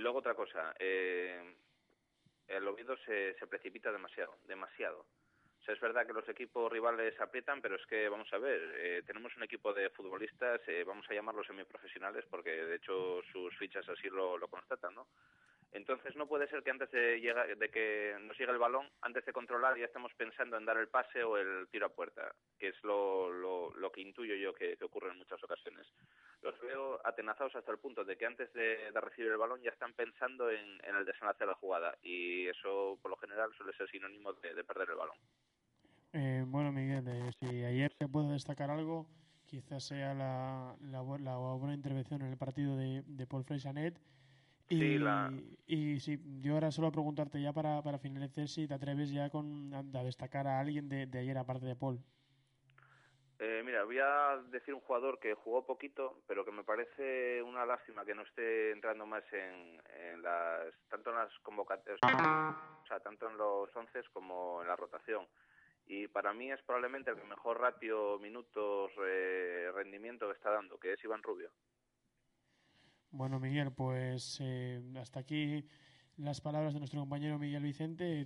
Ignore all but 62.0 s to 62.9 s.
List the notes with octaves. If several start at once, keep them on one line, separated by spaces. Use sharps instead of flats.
B2
C4
C3
E3
D#3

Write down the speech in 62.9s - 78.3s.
o sea, tanto en los once como en la rotación. Y para mí es probablemente el que mejor ratio, minutos, eh, rendimiento está dando, que es Iván Rubio. Bueno, Miguel, pues eh, hasta aquí las palabras de nuestro compañero Miguel Vicente.